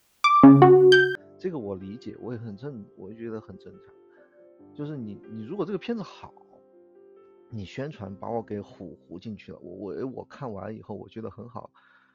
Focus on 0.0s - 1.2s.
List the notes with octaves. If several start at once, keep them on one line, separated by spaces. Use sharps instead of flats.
D6
C#3
F#4
G6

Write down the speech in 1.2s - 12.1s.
这个我理解，我也很正，我也觉得很正常。就是你，你如果这个片子好，你宣传把我给唬唬进去了，我我我看完以后我觉得很好，